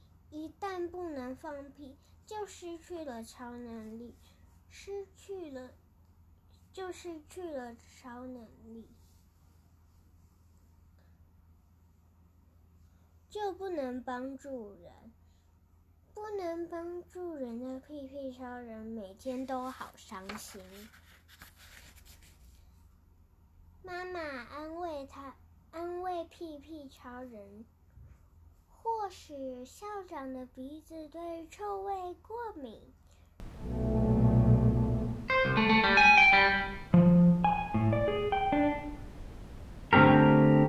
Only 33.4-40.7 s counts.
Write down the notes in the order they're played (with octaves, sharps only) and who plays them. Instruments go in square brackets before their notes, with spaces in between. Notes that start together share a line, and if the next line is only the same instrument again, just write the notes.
[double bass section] B1 A#2 A3
[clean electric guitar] C5
C2
A3
A3
G3
G#5
G5
G3
[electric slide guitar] F3
G#5
A2
D5
G#4
G5
D4
D3 A3 C4 G4 A#4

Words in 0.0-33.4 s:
一旦不能放屁，就失去了超能力，失去了就失去了超能力，就不能帮助人。不能帮助人的屁屁超人每天都好伤心。妈妈安慰他，安慰屁屁超人。或许校长的鼻子对臭味过敏。